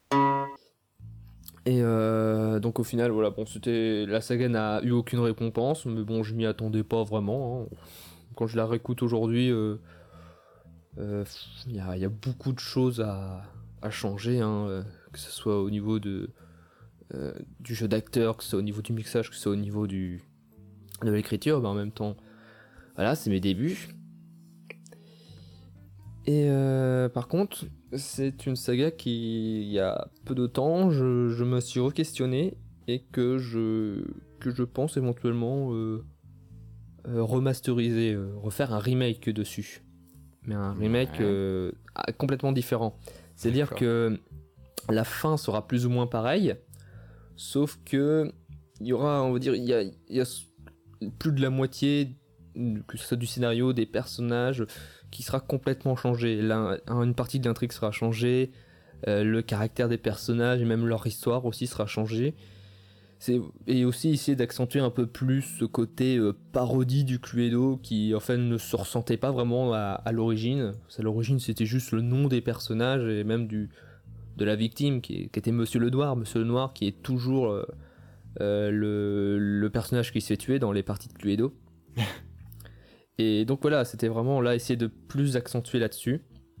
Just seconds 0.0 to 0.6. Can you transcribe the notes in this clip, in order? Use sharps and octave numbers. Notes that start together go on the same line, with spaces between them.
C#3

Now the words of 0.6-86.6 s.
Et euh, donc au final, voilà, bon, c'était la saga n'a eu aucune récompense, mais bon, je m'y attendais pas vraiment. Hein quand je la réécoute aujourd'hui, il euh, euh, y, a, beaucoup de choses à, a changé, hein, euh, que ce soit au niveau de du jeu d'acteur, que ce soit au niveau du mixage, que ce soit au niveau du de l'écriture, mais en même temps, voilà, c'est mes débuts. Et par contre, c'est une saga qui, il y a peu de temps, je, me suis re-questionné et que je que je pense éventuellement remasteriser, euh, refaire un remake dessus. Mais un remake Ouais. euh, ah, complètement différent. C'est-à-dire que la fin sera plus ou moins pareille, sauf que il y aura, on va dire, il y a, y plus de la moitié, que ce soit du scénario, des personnages, qui sera complètement changé. Une partie de l'intrigue sera changée, euh, le caractère des personnages et même leur histoire aussi sera changée. Et aussi essayer d'accentuer un peu plus ce côté euh, parodie du Cluedo qui en fait ne se ressentait pas vraiment à, à l'origine. À l'origine c'était juste le nom des personnages et même du de la victime qui, qui était Monsieur le Noir. Monsieur le Noir qui est toujours euh, euh, le, le personnage qui se fait tuer dans les parties de Cluedo. et donc voilà, c'était vraiment là essayer de plus accentuer là-dessus.